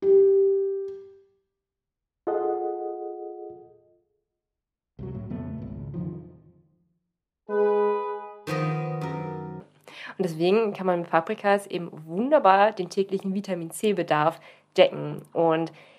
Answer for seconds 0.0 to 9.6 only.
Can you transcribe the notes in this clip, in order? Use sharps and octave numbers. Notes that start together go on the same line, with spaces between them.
G4
F4 G#4 A4 D#5 F#5
C2 F#2 F#3
A2
F2 C#3 A3 B3
G#1 C#2
D1 F2 D#3 F3
G#3 G#4 B4
D#3 F3 B3 D#5
F#2 A#4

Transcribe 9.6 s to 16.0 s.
Und deswegen kann man mit Paprikas eben wunderbar den täglichen Vitamin C Bedarf decken. Und